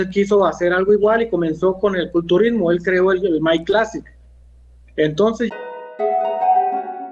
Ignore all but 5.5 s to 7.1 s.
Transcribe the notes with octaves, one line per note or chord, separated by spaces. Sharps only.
B4 D#5 A#5
G#4 E5 F#5
B4 A#5
C5 F#5 G#5
G4
C#4 F#4